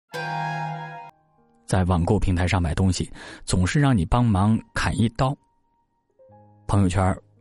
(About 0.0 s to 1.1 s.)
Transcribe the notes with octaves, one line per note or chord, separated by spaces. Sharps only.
D#3 F4 B4 C#5 F5 G5 G#5 A#5